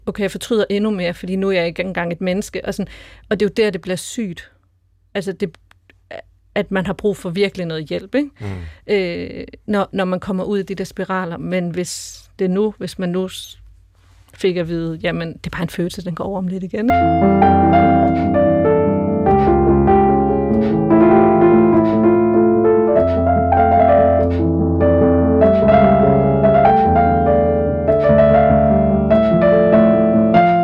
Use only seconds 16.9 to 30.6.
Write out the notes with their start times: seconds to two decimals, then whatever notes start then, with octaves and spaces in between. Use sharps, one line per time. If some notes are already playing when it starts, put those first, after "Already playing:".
Already playing: F2 F5
17.01 E3
17.21 G3
17.42 F2 G5
17.63 E3
17.73 F5
17.83 F2
18.03 E3 F5
18.23 G2
18.34 D5
18.45 E3
18.65 E3 A4
18.85 G2
19.06 A3
19.26 C#2 G4
19.47 C#2 F4
19.67 C#2 F4
19.87 C#2 G4
20.08 C#3
20.29 C#3
20.49 A2
20.70 E3
20.90 A2 E4
21.00 F4
21.11 A2 G4
21.31 E3
21.41 F4
21.52 A2
21.72 A2 E4
21.93 A2
22.03 F4
22.14 A2
22.34 A3 F4
22.55 A2
22.64 A4
22.75 A2
22.87 D5
22.96 F2 E5
23.17 F2
23.26 F5
23.36 F2
23.52 G5
23.57 A3 F5
23.71 F5
23.77 F2 E5
23.88 D5
23.98 F2
24.19 F2
24.39 E3
24.59 F2
24.80 F2 D5
25.01 F2
25.21 A3
25.41 G3 E5
25.62 C#2
25.68 E5
25.72 F5
25.82 G3
26.03 C#3
26.23 C#3
26.43 G3 E5
26.54 F5
26.65 A3 G5
26.85 E2
26.95 F5
27.06 D3
27.26 A3 D5
27.46 A3
27.67 D3
27.88 D3 E5
28.04 D2 D5
28.18 E5
28.29 D2 F5
28.49 D2
28.70 G3
28.90 G3
29.10 A2 E5
29.31 F3
29.42 D5
29.52 A3
29.72 A2 E5
29.93 A2
30.13 A2
30.34 F3 F5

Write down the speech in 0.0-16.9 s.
Okay, jeg fortryder endnu mere, fordi nu er jeg ikke engang et menneske. Og, sådan, og det er jo der, det bliver sygt. Altså, det, at man har brug for virkelig noget hjælp, ikke? Mm. Øh, når, når man kommer ud i de der spiraler. Men hvis det nu, hvis man nu fik at vide, jamen, det er bare en følelse, den går over om lidt igen,